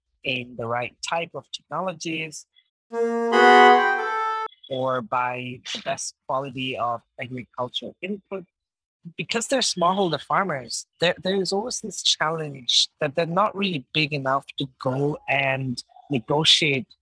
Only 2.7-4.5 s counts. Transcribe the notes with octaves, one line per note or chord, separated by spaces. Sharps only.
A#3
B3 F#4 G#4 B5 C6
G5
A4